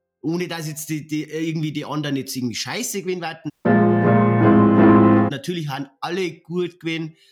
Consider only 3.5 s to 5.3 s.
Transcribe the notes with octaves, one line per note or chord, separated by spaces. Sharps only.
A#2 F3 G#3
A#2 F3 G#3
A2 F3 G#3 C4
A2 F3 G#3 C4